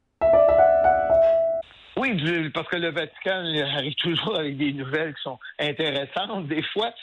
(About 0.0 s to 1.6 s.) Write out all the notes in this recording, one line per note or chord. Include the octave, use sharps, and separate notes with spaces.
E5
D5
E5
F#5
F#5
E5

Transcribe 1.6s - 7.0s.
Oui, parce que le Vatican arrive toujours avec des nouvelles qui sont intéressantes des fois.